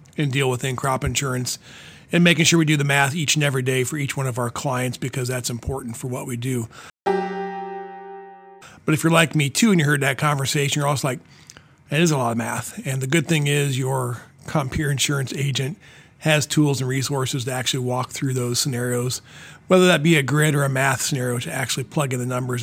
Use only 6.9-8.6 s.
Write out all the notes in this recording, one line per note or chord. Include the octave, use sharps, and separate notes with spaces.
F#3 G4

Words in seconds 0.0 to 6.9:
and deal with in crop insurance, and making sure we do the math each and every day for each one of our clients because that's important for what we do.